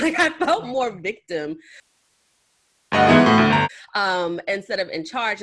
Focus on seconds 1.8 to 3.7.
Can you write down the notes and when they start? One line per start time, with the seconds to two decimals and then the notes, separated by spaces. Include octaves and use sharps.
2.92 D2 G2 D#5 F#5
3.07 G#2 E3 B3 E4 G#4
3.25 A2 F#4
3.38 D2
3.50 G1 A#5